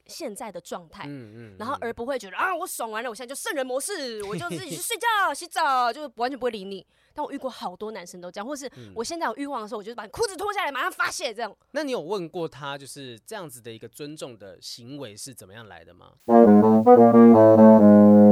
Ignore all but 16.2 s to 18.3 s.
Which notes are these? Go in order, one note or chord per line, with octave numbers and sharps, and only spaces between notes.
A#2 A#3
G#2 G#3
A2 A3
B3
A#2 A#3
A#2 A#3
A2 A3
A2 A3
G#2 G#3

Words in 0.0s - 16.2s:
现在的状态，嗯嗯，然后而不会觉得啊，我爽完了，我现在就圣人模式， 我就自己去睡觉、洗澡，就完全不会理你。但我遇过好多男生都这样，或是我现在有欲望的时候，我就把裤子脱下来，马上发泄这样。那你有问过他，就是这样子的一个尊重的行为是怎么样来的吗？